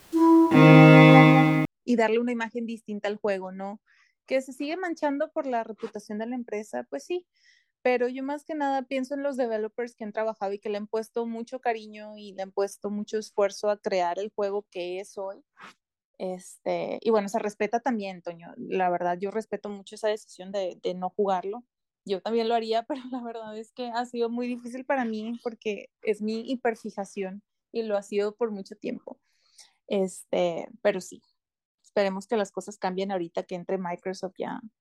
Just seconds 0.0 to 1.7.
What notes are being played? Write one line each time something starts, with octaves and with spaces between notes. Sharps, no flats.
E4
D#3 C4